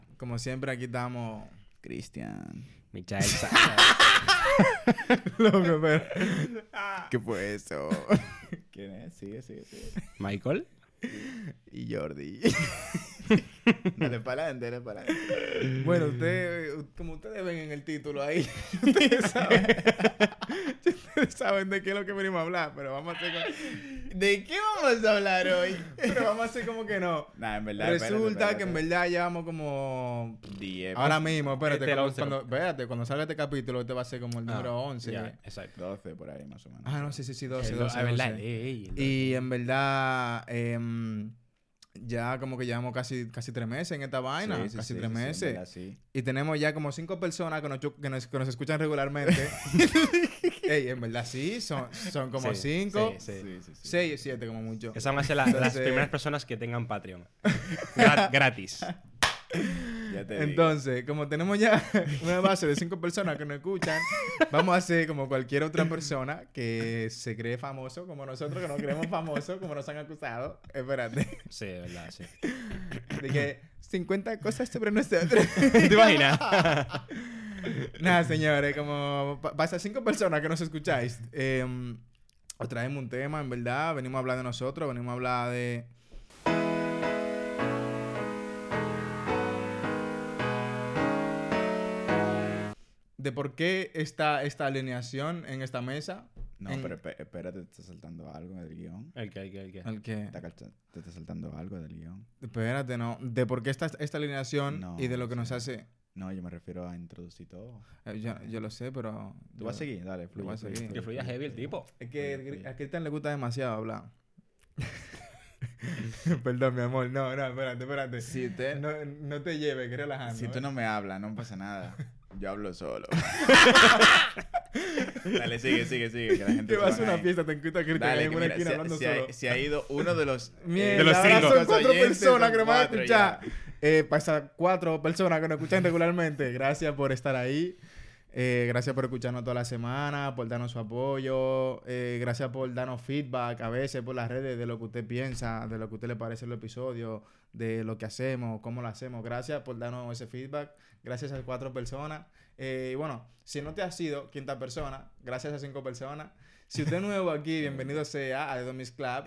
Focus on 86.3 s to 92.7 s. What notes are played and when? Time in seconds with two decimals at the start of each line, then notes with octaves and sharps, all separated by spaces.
86.46 E3 G#3 B3 E4 B4
87.02 G#3 B3 E4 B4
87.59 B2 A3 C#4 E4
88.15 G#3 B3 D#4
88.71 E2 B2 G#3 D#4 A4
89.26 G#2 F#3 B3 F#4 A4
89.83 D#3 G#3 B3
90.39 B2 G#3 B3
90.96 D#3 G#3 C#4
91.52 F#3 A3 D#4
92.08 G#2 E3 G#3 D#4 F#4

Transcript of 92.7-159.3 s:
de por qué está esta alineación en esta mesa. No, pero espérate, te está saltando algo del guion. El que, el que, el que. ¿El qué? Te está saltando algo del guion. Espérate, no. De por qué está esta alineación No, y de lo que sí. nos hace... No, yo me refiero a introducir todo. eh, yo, yo lo sé, pero... ¿Tú vas a seguir? Dale, fluye, voy a seguir. Que fluya heavy el tipo. Es que a Cristian le gusta demasiado hablar. Perdón, mi amor. No, no, espérate, espérate. Si usted- No, no te lleves, que relajando. Si tú ¿eh? no me hablas, no pasa nada. Yo hablo solo. Dale, sigue, sigue, sigue. Que la gente Te se vas a una ahí. fiesta, te encuentras Cristian Dale, en que una mira, esquina hablando solo. ha, si ha ido uno de los... Mierda, de los cinco. son cuatro oyentes, personas son que nos van a escuchar. Eh, para esas cuatro personas que nos escuchan regularmente, gracias por estar ahí. Eh, gracias por escucharnos toda la semana, por darnos su apoyo. eh, gracias por darnos feedback a veces por las redes de lo que usted piensa, de lo que a usted le parece el episodio, de lo que hacemos, cómo lo hacemos. Gracias por darnos ese feedback. Gracias a cuatro personas. Eh, y bueno, si no te has sido quinta persona, gracias a cinco personas. Si usted es nuevo aquí, bienvenido sea a The Domis Club.